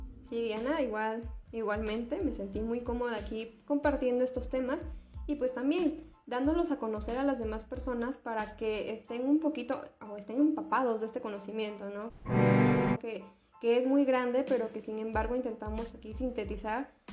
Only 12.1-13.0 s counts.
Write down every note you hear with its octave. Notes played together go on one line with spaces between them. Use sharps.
B2 D3 G3 A#3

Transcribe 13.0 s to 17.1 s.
Que, que es muy grande, pero que sin embargo intentamos aquí sintetizar